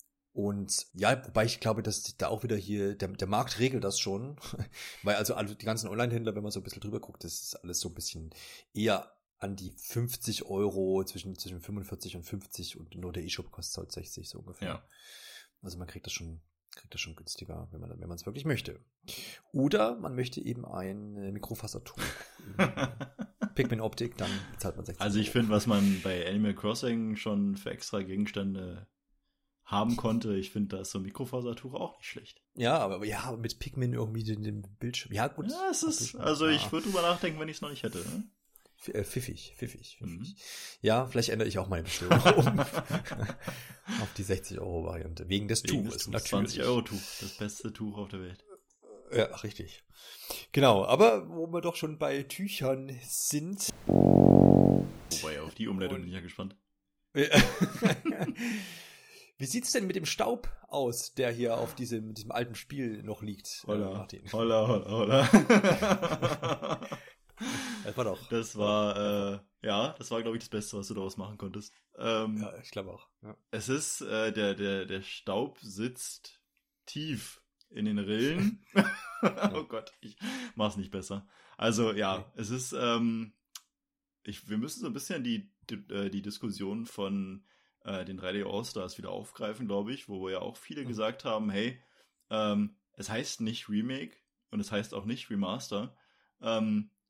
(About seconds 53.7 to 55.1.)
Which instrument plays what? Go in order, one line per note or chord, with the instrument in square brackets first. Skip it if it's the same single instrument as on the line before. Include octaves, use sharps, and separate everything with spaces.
[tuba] F#1